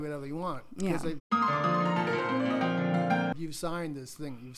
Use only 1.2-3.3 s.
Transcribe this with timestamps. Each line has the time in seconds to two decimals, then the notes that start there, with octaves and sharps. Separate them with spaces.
1.31 A#3 D#6
1.42 C6
1.47 D3
1.53 D6
1.64 F3 D#6
1.74 C6
1.80 D#4
1.85 A#5
1.96 A#2 A5
2.07 A#4
2.13 A#2
2.18 C5
2.29 C4 C5
2.40 D5
2.45 A#2
2.50 D#5
2.61 F3 G5
2.78 D3
2.94 F3 F5
3.10 A#3 G5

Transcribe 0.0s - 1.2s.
you whatever you want because Yeah.